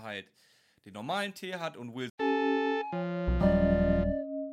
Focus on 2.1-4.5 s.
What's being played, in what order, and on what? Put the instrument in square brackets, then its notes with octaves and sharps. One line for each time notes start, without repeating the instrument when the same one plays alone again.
[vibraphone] C#4 G4 [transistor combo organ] A4 [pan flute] G#5
[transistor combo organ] F3 [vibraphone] C#5
[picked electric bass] B1
[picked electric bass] D#1 F#3 G3 [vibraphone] C#4 D#5 [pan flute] D5